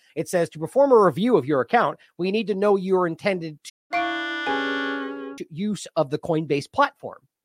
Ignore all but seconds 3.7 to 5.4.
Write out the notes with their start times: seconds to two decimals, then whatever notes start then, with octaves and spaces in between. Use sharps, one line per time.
3.93 D4 E4 F5 C#6 D7
4.47 C#4 G4 G#4 B4 G#5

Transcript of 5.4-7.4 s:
use of the Coinbase platform.